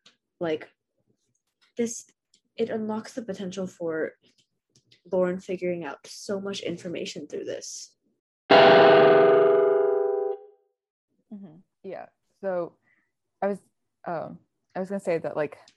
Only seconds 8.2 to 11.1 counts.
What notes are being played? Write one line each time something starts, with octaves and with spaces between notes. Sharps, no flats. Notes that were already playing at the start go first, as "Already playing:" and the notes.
G4 G#4 B4 E5 F5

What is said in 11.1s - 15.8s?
Mhm. Yeah. So I was um I was gonna say that like